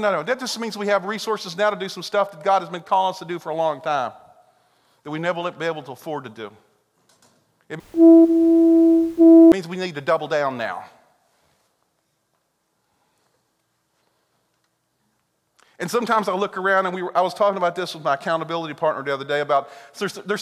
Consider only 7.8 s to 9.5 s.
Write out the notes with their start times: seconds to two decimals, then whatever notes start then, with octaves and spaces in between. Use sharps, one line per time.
7.97 E4
8.28 E4
9.20 E4